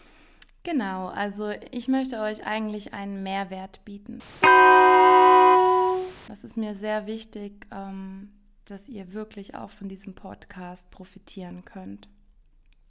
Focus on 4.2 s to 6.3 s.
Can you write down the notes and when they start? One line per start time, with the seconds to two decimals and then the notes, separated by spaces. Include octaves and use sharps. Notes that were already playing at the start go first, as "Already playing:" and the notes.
4.44 D#4 F#4 C5 B5 G6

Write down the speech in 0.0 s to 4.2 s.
Genau, also ich möchte euch eigentlich einen Mehrwert bieten.